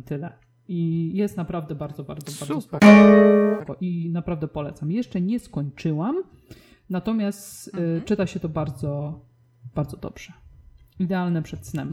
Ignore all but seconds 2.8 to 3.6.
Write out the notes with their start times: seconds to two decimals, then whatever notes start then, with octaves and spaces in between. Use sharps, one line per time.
2.82 G#3 A3 D5 D#5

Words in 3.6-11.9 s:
spoko. I naprawdę polecam. Jeszcze nie skończyłam, natomiast e, mhm. czyta się to bardzo, bardzo dobrze. Idealne przed snem.